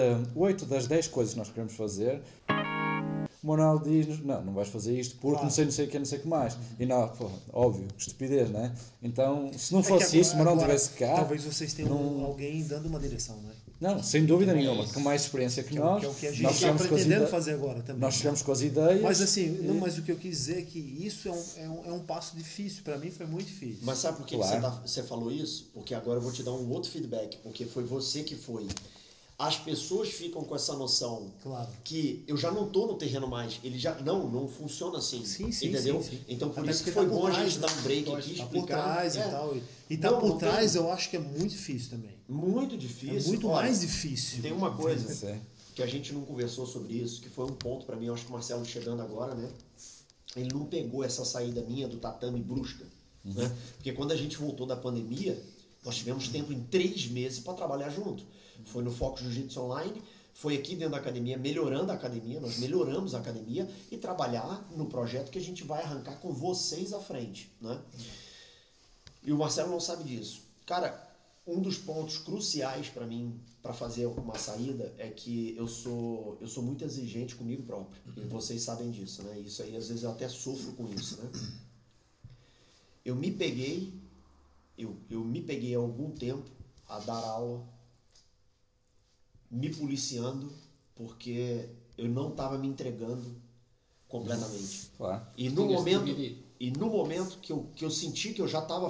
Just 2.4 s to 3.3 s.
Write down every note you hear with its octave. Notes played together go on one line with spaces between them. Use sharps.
D#3 G#3 C#4 C#5
D#5
A#4 C#5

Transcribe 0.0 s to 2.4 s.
oito das 10 coisas que nós queremos fazer.